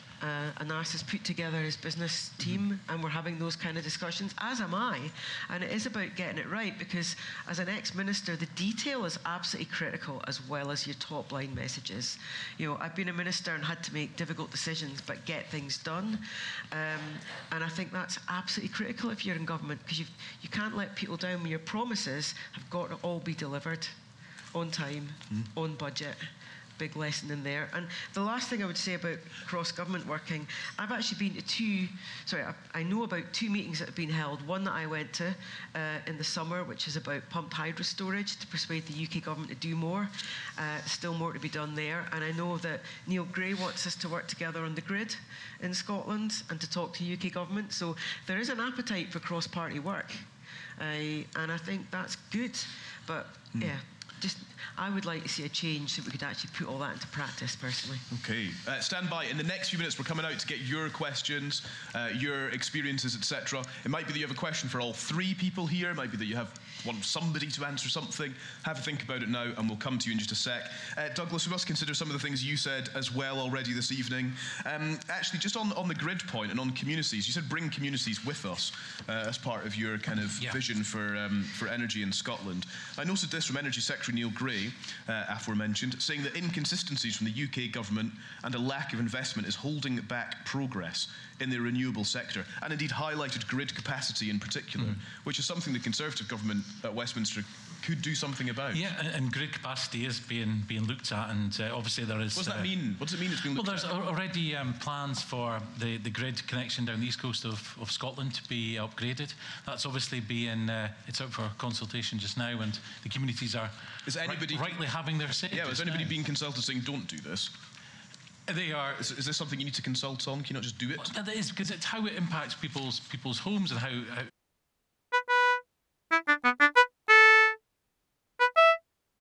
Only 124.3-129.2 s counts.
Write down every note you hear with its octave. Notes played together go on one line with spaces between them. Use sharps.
B4
B4
E4
D4
B3
D4
B4
A4
B4
E5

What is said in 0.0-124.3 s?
Uh, Anas has put together his business team, and we're having those kind of discussions, as am I. And it is about getting it right because, as an ex minister, the detail is absolutely critical as well as your top line messages. You know, I've been a minister and had to make difficult decisions, but get things done. Um, and I think that's absolutely critical if you're in government because you can't let people down when your promises have got to all be delivered on time, on budget. Big lesson in there. And the last thing I would say about cross government working, I've actually been to two, sorry, I, I know about two meetings that have been held. One that I went to uh, in the summer, which is about pumped hydro storage to persuade the UK government to do more. Uh, still more to be done there. And I know that Neil Gray wants us to work together on the grid in Scotland and to talk to UK government. So there is an appetite for cross party work. Uh, and I think that's good. But yeah, just I would like to see a change so we could actually put all that into practice personally. Okay, uh, stand by. In the next few minutes, we're coming out to get your questions, uh, your experiences, etc. It might be that you have a question for all three people here. It might be that you have want somebody to answer something. Have a think about it now, and we'll come to you in just a sec. Uh, Douglas, we must consider some of the things you said as well already this evening. Um, actually, just on, on the grid point and on communities, you said bring communities with us uh, as part of your kind of Yeah. vision for um, for energy in Scotland. I noted this from Energy Secretary Neil Gray, uh, aforementioned, saying that inconsistencies from the UK government and a lack of investment is holding back progress in the renewable sector, and indeed highlighted grid capacity in particular, which is something the Conservative government at Westminster could do something about. Yeah, and, and grid capacity is being being looked at, and uh, obviously there is. What does that uh, mean? What does it mean it's being looked at? Well, there's at? already um, plans for the, the grid connection down the east coast of, of Scotland to be upgraded. That's obviously being uh, it's out for consultation just now, and the communities are Is anybody- right- rightly having their say. Yeah, has anybody now. being consulted saying don't do this? They are. Is, is this something you need to consult on? Can you not just do it? Yeah, that is because it's how it impacts people's people's homes and how, how it